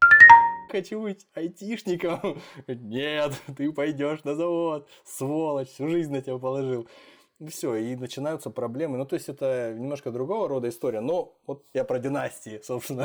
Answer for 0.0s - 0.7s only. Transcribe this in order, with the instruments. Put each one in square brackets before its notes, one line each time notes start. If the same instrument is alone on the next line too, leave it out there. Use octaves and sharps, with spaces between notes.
[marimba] F6
A6
A#6
A#5